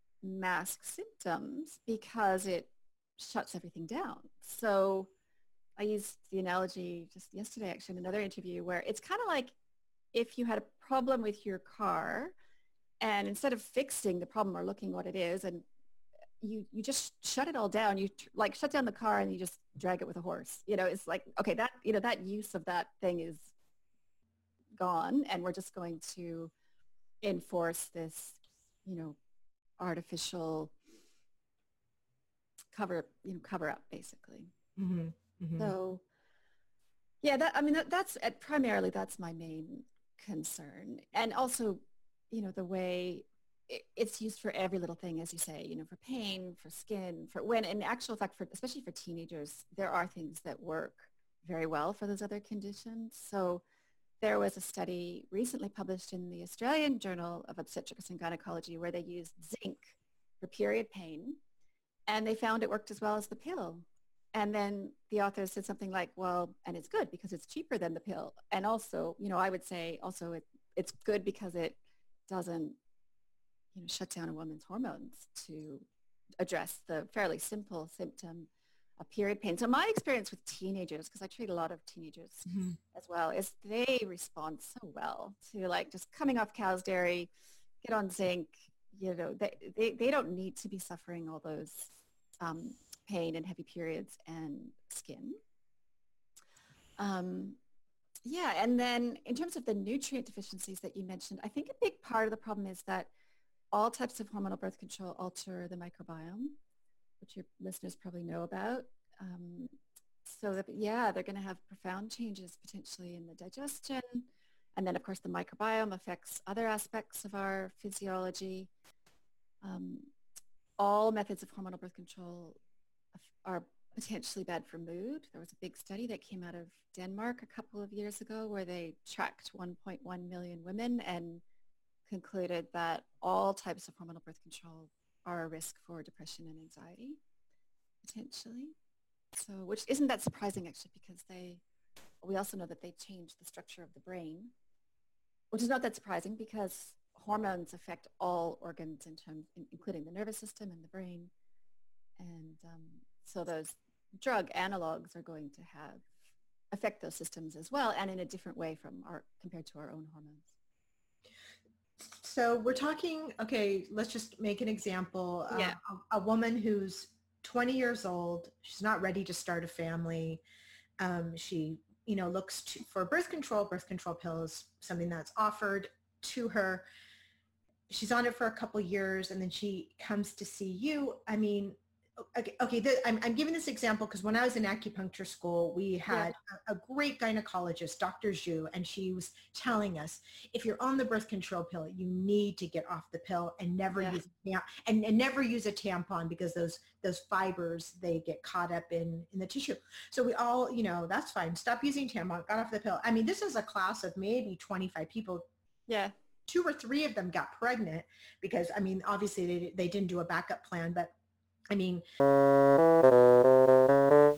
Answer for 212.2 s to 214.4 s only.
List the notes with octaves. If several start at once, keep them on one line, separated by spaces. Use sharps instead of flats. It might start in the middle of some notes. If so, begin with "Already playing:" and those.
Already playing: C#3
E3
C3
B2
C3
C3
C#3
D3